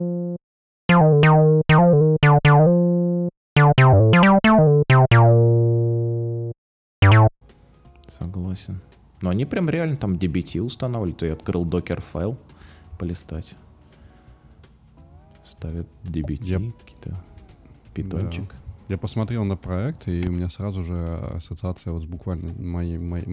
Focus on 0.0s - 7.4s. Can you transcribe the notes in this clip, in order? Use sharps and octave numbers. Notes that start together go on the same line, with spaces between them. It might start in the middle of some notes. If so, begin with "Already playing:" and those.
Already playing: F3
F3
D#3
D3
D#3
D#3
F3
D3
D#3
D3
D3
D#3
F3
D3
C3
G2
A2
F3
G3
A3
D#3
D3
C3
A#2
G2
A2